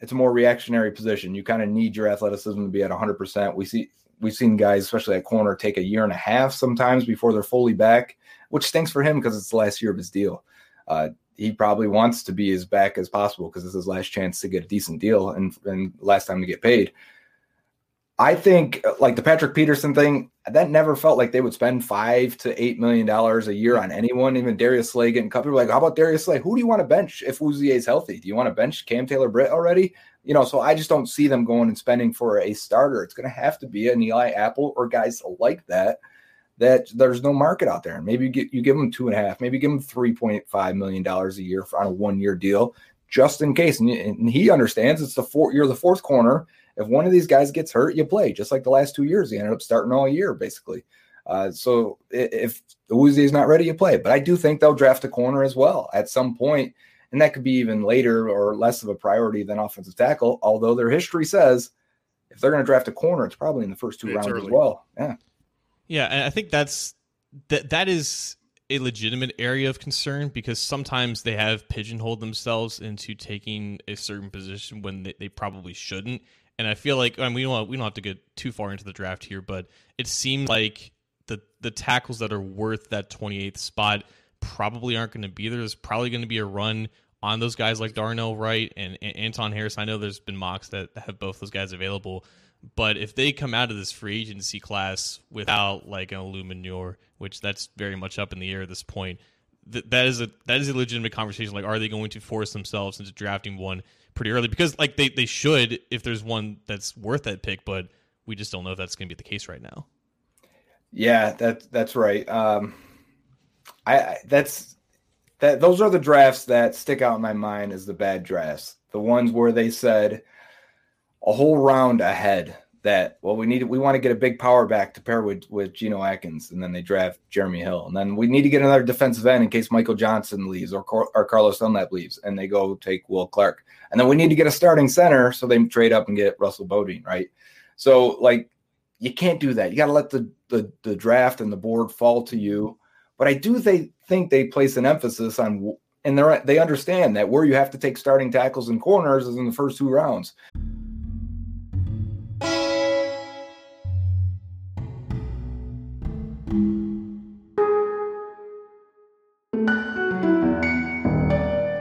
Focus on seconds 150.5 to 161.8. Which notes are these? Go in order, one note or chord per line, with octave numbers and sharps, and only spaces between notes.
D1
F1 A#3
F#2 D#4
A2
C#4 E4
F#2
B1
B1
D#3 A3
G#3 E4
G#4
A3
F#6
F#4
F#3
E4
E2
C#7
D#1
D5